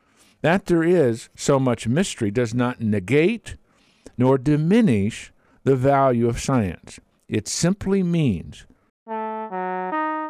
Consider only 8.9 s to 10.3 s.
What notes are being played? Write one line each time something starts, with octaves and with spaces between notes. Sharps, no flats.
A3
F#3
D#4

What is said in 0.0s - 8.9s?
That there is so much mystery does not negate nor diminish the value of science. It simply means